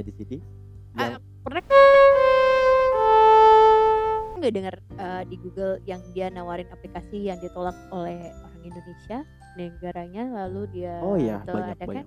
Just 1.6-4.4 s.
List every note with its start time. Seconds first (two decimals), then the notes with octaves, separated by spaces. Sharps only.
1.71 C#5
2.14 C5
2.97 A4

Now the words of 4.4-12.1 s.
nggak dengar uh, di Google yang dia nawarin aplikasi yang ditolak oleh orang Indonesia negaranya lalu dia Oh iya, banyak, ada banyak.